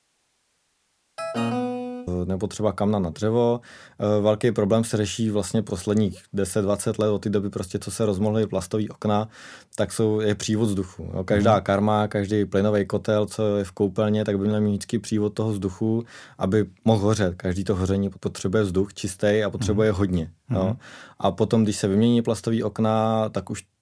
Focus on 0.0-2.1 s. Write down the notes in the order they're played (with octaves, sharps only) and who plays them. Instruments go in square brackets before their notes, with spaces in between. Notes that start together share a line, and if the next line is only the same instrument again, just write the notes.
[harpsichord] E5 G#5
A#2 C#4 A#5 D#6
B3